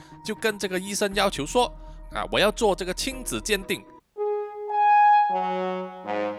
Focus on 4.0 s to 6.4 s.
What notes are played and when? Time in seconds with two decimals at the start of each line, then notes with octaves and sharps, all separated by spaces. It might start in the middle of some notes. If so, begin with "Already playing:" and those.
4.17 G#4
4.69 G#5
5.31 F#3
6.05 G#2